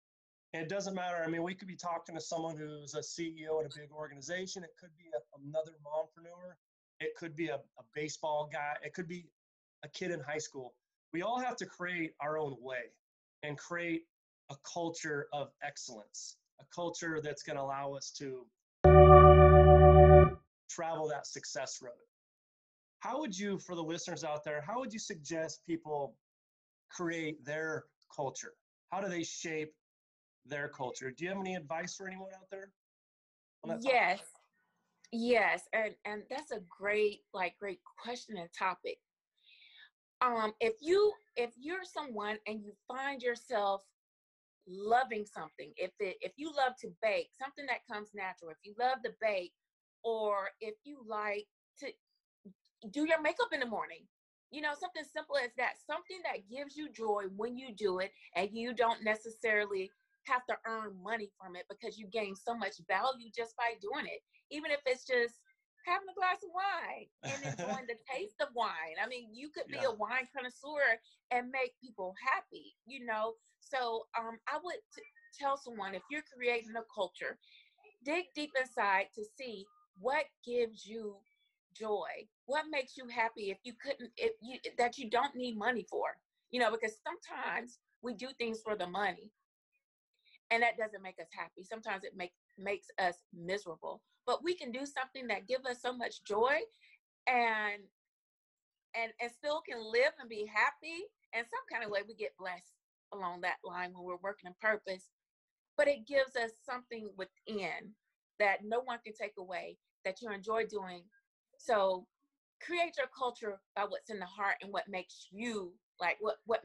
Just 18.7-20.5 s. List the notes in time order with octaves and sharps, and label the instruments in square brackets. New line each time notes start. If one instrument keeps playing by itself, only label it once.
[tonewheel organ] D#2 F#4 D5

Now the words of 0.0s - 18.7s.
it doesn't matter. I mean, we could be talking to someone who's a CEO at a big organization. It could be a, another mompreneur. It could be a, a baseball guy. It could be a kid in high school. We all have to create our own way and create a culture of excellence, a culture that's going to allow us to